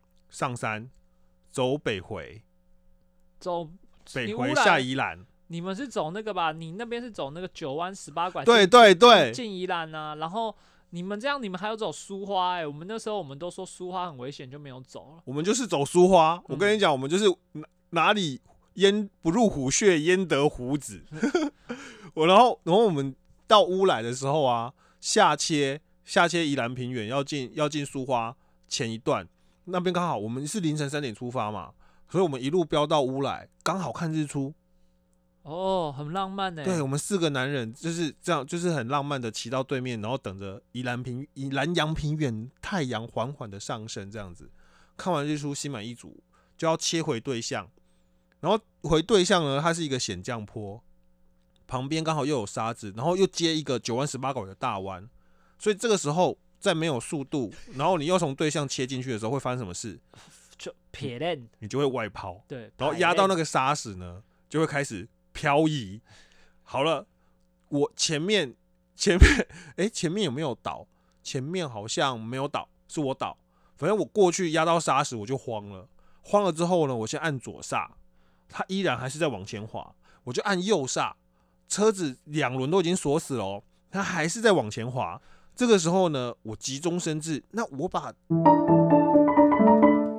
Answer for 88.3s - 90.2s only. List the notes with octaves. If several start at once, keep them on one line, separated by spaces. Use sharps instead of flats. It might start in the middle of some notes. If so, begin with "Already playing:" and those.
Already playing: E3
D4 A#5
E3 A5
D4 A5
D4
B5
D4 A#5
B5
A3
A#5
D4 B5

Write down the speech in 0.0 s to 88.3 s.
上山，走北回，走，北回下宜兰。你们是走那个吧？你那边是走那个九弯十八拐，对对对，进宜兰啊。然后你们这样，你们还有走苏花哎、我们那时候我们都说苏花很危险，就没有走了。我们就是走苏花。我嗯跟你讲，我们就是哪哪里焉不入虎穴，焉得虎子。我然后然后我们到乌来的时候啊，下切下切宜兰平原要进要进苏花前一段，那边刚好我们是凌晨三点出发嘛，所以我们一路飙到乌来，刚好看日出。哦，很浪漫呢、对我们四个男人就是这样，就是很浪漫的骑到对面，然后等着宜兰平宜兰阳平原太阳缓缓的上升，这样子看完日出心满意足，就要切回对象，然后回对象呢，它是一个险降坡，旁边刚好又有沙子，然后又接一个九弯十八拐的大弯，所以这个时候在没有速度，然后你又从对象切进去的时候，会发生什么事？就撇链，你就会外抛。对，然后压到那个个沙石呢，就会开始漂移。好了，我前面前面哎、前面有没有倒？前面好像没有倒，是我倒。反正我过去压到沙石，我就慌了。慌了之后呢，我先按左刹，它依然还是在往前滑，我就按右刹，车子两轮都已经锁死了哦，它还是在往前滑。这个时候呢，我急中生智，那我把